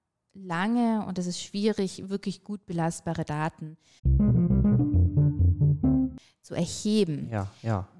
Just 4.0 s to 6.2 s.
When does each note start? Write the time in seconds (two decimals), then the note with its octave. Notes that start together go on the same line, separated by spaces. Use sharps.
4.05 C2
4.19 G#3
4.28 B2
4.35 F3
4.50 C2 G3
4.64 G#3
4.71 B2
4.79 D4
4.94 F2
5.17 D3
5.39 F2
5.61 D3
5.83 D2 C4